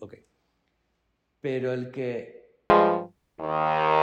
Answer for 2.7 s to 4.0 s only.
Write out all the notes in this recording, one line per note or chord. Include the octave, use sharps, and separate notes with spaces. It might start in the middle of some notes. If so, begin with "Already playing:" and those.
Already playing: G2 F3 G#3
D#2 D#3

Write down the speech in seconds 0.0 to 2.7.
Ok. Pero el que,